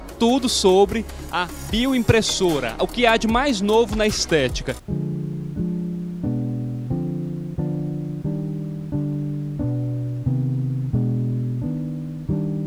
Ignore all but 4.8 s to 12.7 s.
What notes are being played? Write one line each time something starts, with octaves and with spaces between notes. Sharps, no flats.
D3 F3 G#3
F3 G#3 D4
B2 G#3 B3 D4
D3 F3 C4
D3 F3 B3 D4
D#3 G3 D4
D3 G3 D4
B2 B3 D4
C3 D#3 B3
B2 G#3 D4
D#3 B3 D4
D#3 G3 B3 D4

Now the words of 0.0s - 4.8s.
tudo sobre a bioimpressora, o que há de mais novo na estética.